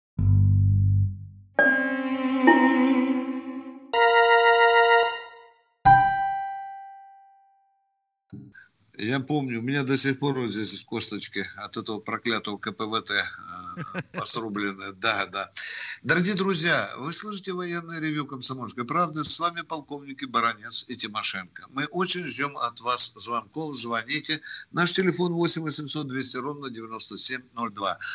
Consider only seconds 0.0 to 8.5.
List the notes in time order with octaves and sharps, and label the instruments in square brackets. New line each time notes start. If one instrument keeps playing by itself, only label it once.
[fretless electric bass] G1
[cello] C4 C#4 [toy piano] D5
[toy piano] E4
[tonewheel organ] A#4 F5 A#5 B5
[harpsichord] G5 B5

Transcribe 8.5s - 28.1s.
я помню, у меня до сих пор вот здесь косточки от этого проклятого КПВТ э, посрублены. Да, да. Дорогие друзья, вы слышите военное ревю «Комсомольской правды». С вами полковники Баранец и Тимошенко. Мы очень ждем от вас звонков. Звоните. Наш телефон 8 800 200 ровно 9702.